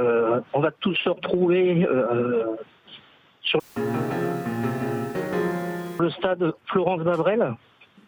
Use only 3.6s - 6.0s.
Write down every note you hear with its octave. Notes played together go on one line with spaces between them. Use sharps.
A#2 C#3
C#3
C3 D#3
C#3 F3
A#2
C3
A#2 C#3
D#3 F#3
F3 G#3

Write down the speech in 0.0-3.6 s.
on va tous se retrouver sur